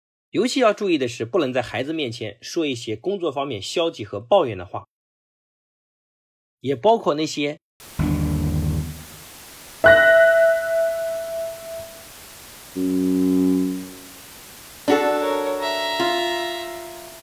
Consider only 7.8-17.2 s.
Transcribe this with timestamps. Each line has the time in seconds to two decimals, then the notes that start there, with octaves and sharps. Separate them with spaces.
7.99 G1 D#2 B3 D4
9.84 E5 F#6 A#6
12.76 F#2
14.88 D4 F#4 A4
15.19 A#4 C#5
15.59 E5 A#5
16.00 F4